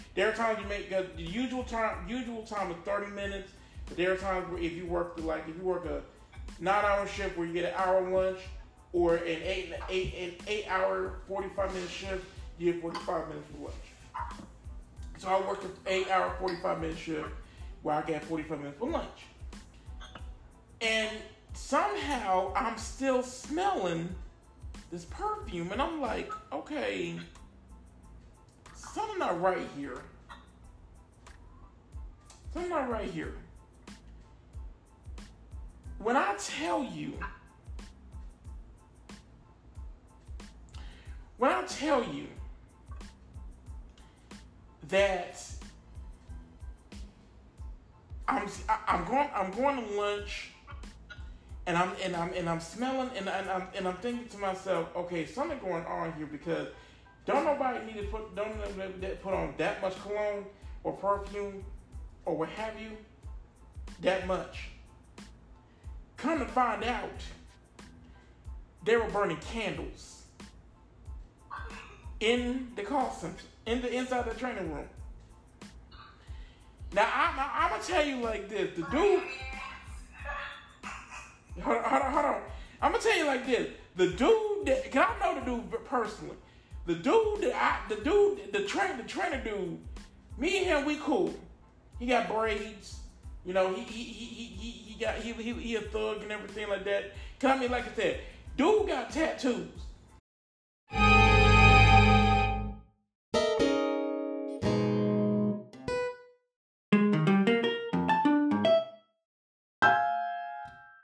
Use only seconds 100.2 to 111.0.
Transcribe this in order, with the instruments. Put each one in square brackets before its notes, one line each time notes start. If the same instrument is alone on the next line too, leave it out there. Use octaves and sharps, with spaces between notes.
[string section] A1 G#2 G#4 A4 G5 D#6
[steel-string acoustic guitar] A4 A#4 D#5 E5
C#4 D#4 G#4 A#4 D#5
G#2 B2 F3 G#3 D#4
C3
B4
[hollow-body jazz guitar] G#3
D#3
G3
A#3
A#4
F2
A5
D4
G#2
E5
[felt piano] F5 G#5 E6 G6